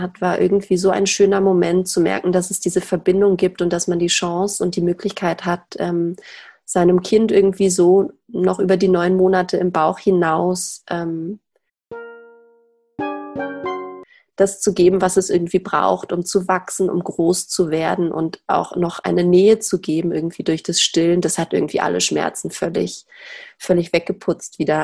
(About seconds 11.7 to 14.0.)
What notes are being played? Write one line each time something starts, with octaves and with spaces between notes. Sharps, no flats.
A#4
D4 G4 G#5
C#4 A#4 G5
F#4 C6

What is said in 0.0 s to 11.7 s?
hat, war irgendwie so ein schöner Moment zu merken, dass es diese Verbindung gibt und dass man die Chance und die Möglichkeit hat, ähm, seinem Kind irgendwie so noch über die neun Monate im Bauch hinaus ähm,